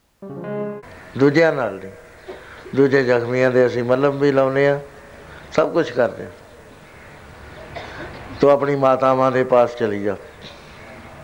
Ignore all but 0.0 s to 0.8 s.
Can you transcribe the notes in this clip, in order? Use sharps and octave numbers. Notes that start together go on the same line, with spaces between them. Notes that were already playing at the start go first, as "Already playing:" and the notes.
G3
C#3
F3
G#3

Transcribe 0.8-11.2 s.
ਦੂਜਿਆਂ ਨਾਲ ਨਹੀਂ। ਦੂਜੇ ਜ਼ਖਮੀਆਂ ਦੇ ਅਸੀਂ ਮੱਲਮ ਵੀ ਲਾਉਨੇ ਆ ਸਭ ਕੁਝ ਕਰਦੇ ਹਾਂ। ਤੂੰ ਆਪਣੀ ਮਾਤਾਵਾਂ ਦੇ ਪਾਸ ਚਲੀ ਜਾ।